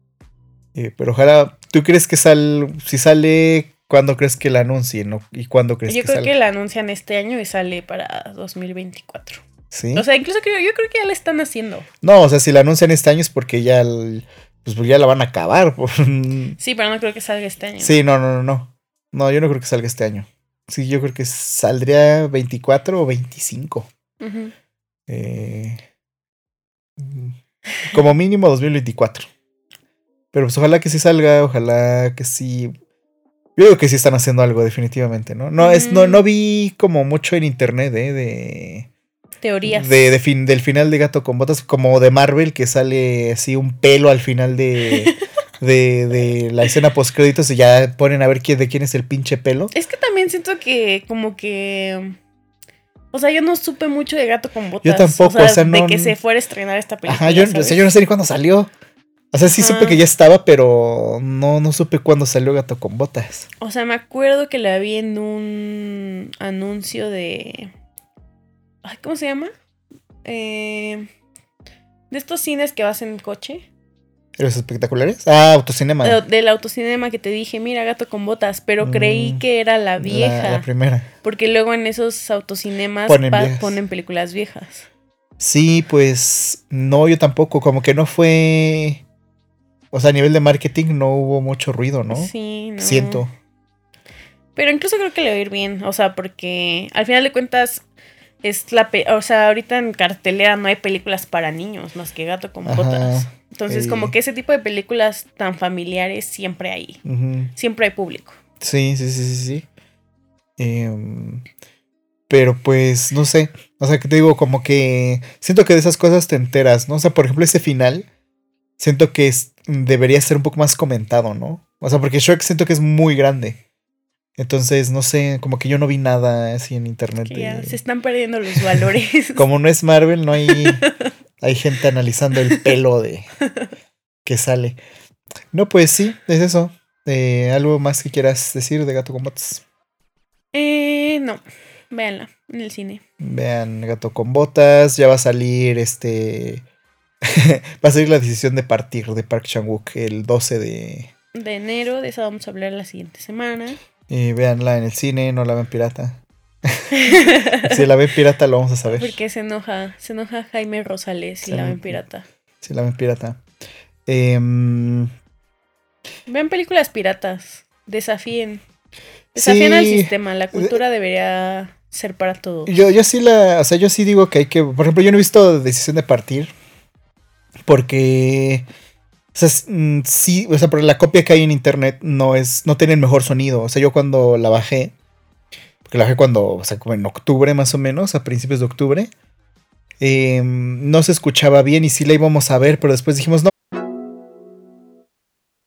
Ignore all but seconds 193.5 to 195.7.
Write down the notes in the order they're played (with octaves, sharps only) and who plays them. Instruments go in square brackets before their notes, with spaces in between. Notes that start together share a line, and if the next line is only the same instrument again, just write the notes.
[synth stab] F#3 B3 F4 F#4 G#4 E5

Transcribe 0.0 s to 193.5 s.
Eh, pero ojalá, ¿tú crees que sal, si sale, cuándo crees que la anuncien? ¿no? ¿Y cuándo crees Yo que creo salga? que la anuncian este año y sale para 2024. Sí. O sea, incluso creo, yo creo que ya la están haciendo. No, o sea, si la anuncian este año es porque ya, el- pues ya la van a acabar. Sí, pero no creo que salga este año. Sí, no, no, no, no. No, yo no creo que salga este año. Sí, yo creo que saldría 24 o 25. Ujú. Eh, como mínimo 2024. Pero pues ojalá que sí salga, ojalá que sí. Yo digo que sí están haciendo algo, definitivamente, ¿no? No, es, no, no vi como mucho en internet, ¿eh? De. Teorías. De, de fin, del final de Gato con Botas, como de Marvel, que sale así un pelo al final de, de, de la escena post créditos y ya ponen a ver quién, de quién es el pinche pelo. Es que también siento que como que... O sea, yo no supe mucho de Gato con Botas. tampoco, o sea, De no- que se fuera a estrenar esta película. Ajá, yo, o sea, yo no sé ni cuándo salió. O sea, sí supe que ya estaba, pero no, no supe cuándo salió Gato con Botas. O sea, me acuerdo que la vi en un anuncio de... Ay, ¿Cómo se llama? Eh, de estos cines que vas en coche. ¿Los espectaculares? Ah, autocinema. De- Del autocinema que te dije, mira, gato con botas, pero creí Mm, que era la vieja. La, la primera. porque luego en esos autocinemas Ponen pa- ponen películas viejas. Sí, pues no, yo tampoco. Como que no fue. O sea, a nivel de marketing no hubo mucho ruido, ¿no? Sí, no. Siento. Pero incluso creo que le va a ir bien. O sea, porque al final de cuentas es la... pe- O sea, ahorita en cartelera no hay películas para niños más que gato con Ajá, botas. Entonces, como que ese tipo de películas tan familiares siempre hay. Siempre hay público. Sí, sí, sí, sí, sí. Em, pero pues, no sé. O sea, que te digo, como que siento que de esas cosas te enteras, ¿no? O sea, por ejemplo, ese final, siento que es- debería ser un poco más comentado, ¿no? O sea, porque Shrek siento que es muy grande. Entonces, no sé, como que yo no vi nada así en internet. Que de- ya se están perdiendo los valores. Como no es Marvel, no hay, hay gente analizando el pelo de que sale. No, pues sí, es eso. Eh, ¿Algo más que quieras decir de Gato con Botas? eh, no. Véanla en el cine. Vean Gato con Botas, ya va a salir este... va a salir la decisión de partir de Park Chan-wook el 12 de... De enero, de esa vamos a hablar la siguiente semana. Y véanla en el cine, no la ven pirata. si la ven pirata lo vamos a saber. Porque se enoja, se enoja Jaime Rosales y Se la ven pirata. Si la ven pirata. Em, Vean películas piratas. Desafíen. Desafíen al sistema. La cultura debería ser para todos. Yo, yo sí la, o sea, yo sí digo que hay que, por ejemplo, yo no he visto Decisión de Partir porque, o sea, mm, sí, o sea, pero la copia que hay en internet no es, no tiene el mejor sonido, o sea, yo cuando la bajé, porque la bajé cuando, o sea, como en octubre más o menos, a principios de octubre, eh, no se escuchaba bien y sí la íbamos a ver, pero después dijimos, no,